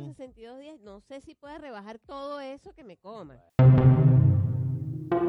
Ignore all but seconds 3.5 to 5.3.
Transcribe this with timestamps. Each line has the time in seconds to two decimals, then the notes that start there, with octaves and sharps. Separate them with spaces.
3.59 C3
3.78 C3
3.97 D#3
4.16 G2
4.35 A#2
4.54 C3
4.74 D#3
4.93 F3
5.12 F3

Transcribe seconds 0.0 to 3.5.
162 días. No sé si puedes rebajar todo eso que me coma.